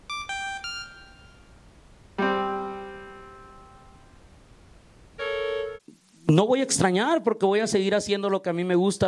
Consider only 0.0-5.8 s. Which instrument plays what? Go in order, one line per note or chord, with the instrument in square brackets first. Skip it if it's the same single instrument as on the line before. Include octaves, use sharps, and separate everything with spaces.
[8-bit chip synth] D6
G5
F6
[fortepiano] G3 C4
[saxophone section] A4 A#4 C#5